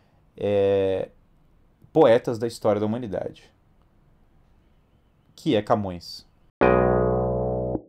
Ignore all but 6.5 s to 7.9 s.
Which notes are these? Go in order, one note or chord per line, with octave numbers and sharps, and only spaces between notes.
B1 B2 G#3 D#5 G5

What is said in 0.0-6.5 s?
é, poetas da história da humanidade, que é Camões.